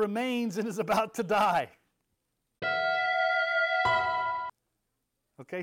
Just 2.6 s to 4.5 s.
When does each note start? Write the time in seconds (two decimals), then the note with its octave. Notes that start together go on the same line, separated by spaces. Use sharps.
2.63 E5 F#5 F6
3.85 B5